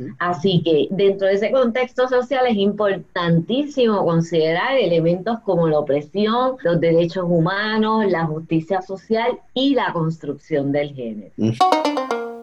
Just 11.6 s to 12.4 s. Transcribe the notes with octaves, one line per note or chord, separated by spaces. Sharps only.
F#4
D#4
D4
C4
A#3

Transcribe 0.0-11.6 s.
Así que dentro de ese contexto social es importantísimo considerar elementos como la opresión, los derechos humanos, la justicia social y la construcción del género.